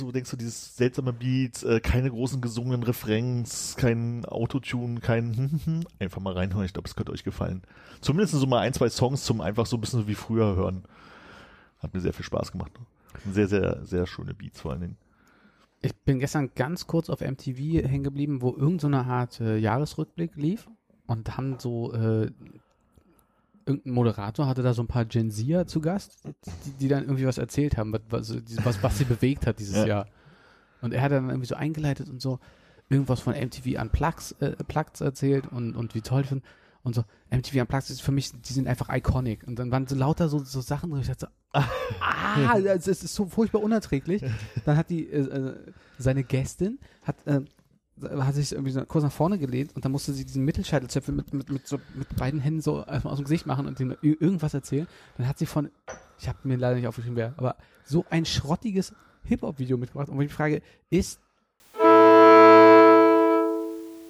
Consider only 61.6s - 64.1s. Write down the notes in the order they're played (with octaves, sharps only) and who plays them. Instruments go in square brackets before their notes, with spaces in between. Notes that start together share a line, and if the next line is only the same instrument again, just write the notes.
[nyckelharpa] E4 A4